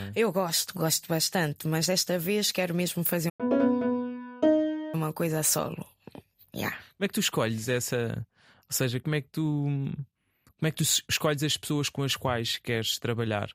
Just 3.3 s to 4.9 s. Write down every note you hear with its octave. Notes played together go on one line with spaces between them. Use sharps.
B3
C#4
B3
B3
D#4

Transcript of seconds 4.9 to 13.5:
uma coisa a solo. Yeah. Como é que tu escolhes essa. Ou seja, como é que tu. Como é que tu escolhes as pessoas com as quais queres trabalhar?